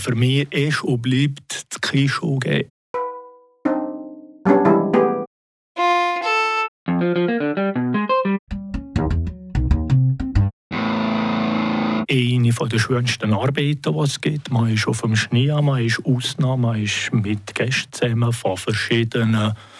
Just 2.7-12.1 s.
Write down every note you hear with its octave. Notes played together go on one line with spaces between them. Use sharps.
B4
C4 D4 D#4
F#3 G3 B3 C#4 D4
E3 F3 G3 G#3 E4
A3 B3 G4 G#4
F4
A4
F2
F3
F3
A#3
D3
G3
B2
G#3
C5
G3
G3
C#4
D#2
E2
F#3
B1
D#2
C3
C4
G2
E2 A2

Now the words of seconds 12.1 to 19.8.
eine der schönsten Arbeiten, die es gibt. Man ist auf dem Schnee, man ist Ausnahme, man ist mit Gästen zusammen von verschiedenen